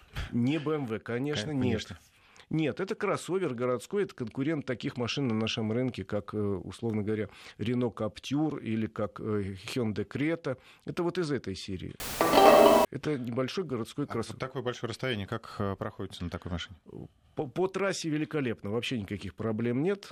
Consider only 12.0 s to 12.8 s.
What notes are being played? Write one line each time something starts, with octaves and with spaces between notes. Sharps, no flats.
E3
D4 E4 G4
D#3 A#3 E5
B5